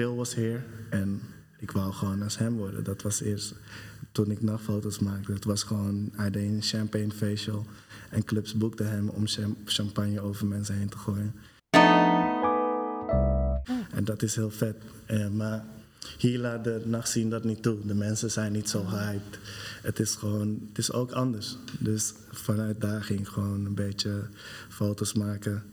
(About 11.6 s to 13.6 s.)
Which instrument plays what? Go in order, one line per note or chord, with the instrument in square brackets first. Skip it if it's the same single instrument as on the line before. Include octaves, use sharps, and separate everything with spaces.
[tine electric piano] F3 D4 A6 [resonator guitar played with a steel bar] A3 B3 D#4
[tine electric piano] B4 G#5 D6
C2 D5 E5